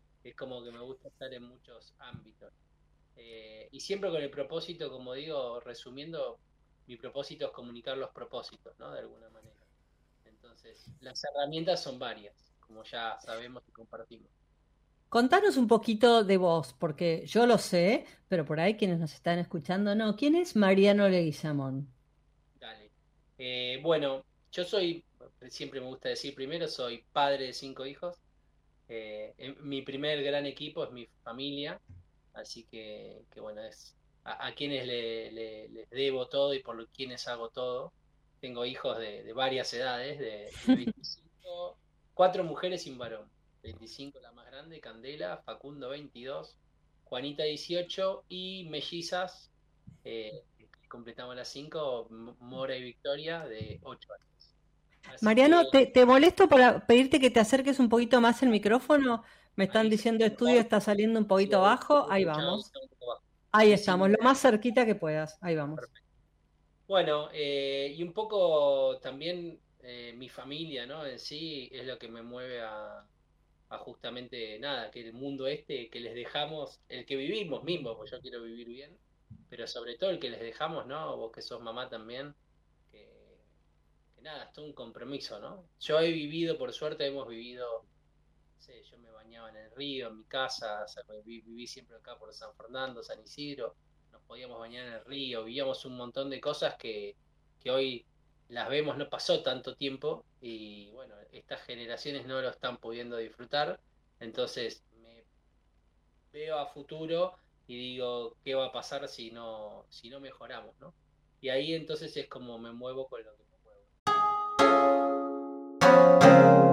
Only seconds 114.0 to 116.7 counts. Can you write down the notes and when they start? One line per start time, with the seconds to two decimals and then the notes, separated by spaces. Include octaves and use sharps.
114.07 G#4
114.59 C#4 F4 G#4 A4 G#5
115.81 F3 B3 C#4 F#4 C#5 D#5
116.21 C#3 F3 G#3 A#3 C4 C#4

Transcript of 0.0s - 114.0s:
es como que me gusta estar en muchos ámbitos. Eh, y siempre con el propósito, como digo, resumiendo, mi propósito es comunicar los propósitos, ¿no? De alguna manera. Entonces, las herramientas son varias, como ya sabemos y compartimos. Contanos un poquito de vos, porque yo lo sé, pero por ahí quienes nos están escuchando no. ¿Quién es Mariano Leguizamón? Dale. Eh, bueno, yo soy, siempre me gusta decir primero, soy padre de cinco hijos. Eh, mi primer gran equipo es mi familia, así que, que bueno, es a, a quienes le- le- les debo todo y por lo quienes hago todo. Tengo hijos de, de varias edades, de, de 25, cuatro mujeres y un varón. 25 la más grande, Candela, Facundo 22, Juanita 18 y mellizas, eh, completamos las cinco, Mora y Victoria de 8 años. Así Mariano, que- te, te molesto para pedirte que te acerques un poquito más el micrófono. Me están diciendo estudio está saliendo un poquito bajo. Ahí vamos. Ahí estamos, lo más cerquita que puedas. Ahí vamos. Bueno, eh, y un poco también eh, mi familia, ¿no? En sí es lo que me mueve a, a justamente nada, que el mundo este que les dejamos, el que vivimos mismos, porque yo quiero vivir bien, pero sobre todo el que les dejamos, ¿no? Vos que sos mamá también, que, que nada, es todo un compromiso, ¿no? Yo he vivido, por suerte hemos vivido, no sé, yo me bañaba en el río, en mi casa, o sea, viví, viví siempre acá por San Fernando, San Isidro, nos podíamos bañar en el río, vivíamos un montón de cosas que, que hoy las vemos, no pasó tanto tiempo y bueno, estas generaciones no lo están pudiendo disfrutar, entonces me veo a futuro y digo, ¿qué va a pasar si no, si no mejoramos, ¿no? Y ahí entonces es como me muevo con lo que.